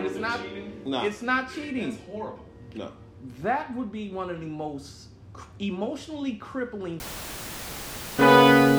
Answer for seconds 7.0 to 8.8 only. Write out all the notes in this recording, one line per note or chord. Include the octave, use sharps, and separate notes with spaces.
C#3 A#3 B3 C#4 B4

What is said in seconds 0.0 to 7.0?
the is. It is not. cheating. It's not cheating. It's horrible. no. That would be one of the most emotionally crippling